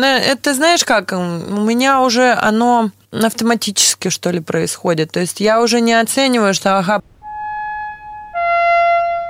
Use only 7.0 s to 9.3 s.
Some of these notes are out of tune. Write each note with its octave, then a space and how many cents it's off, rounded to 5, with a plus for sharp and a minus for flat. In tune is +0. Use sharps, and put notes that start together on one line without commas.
G#5 +30
F5 -30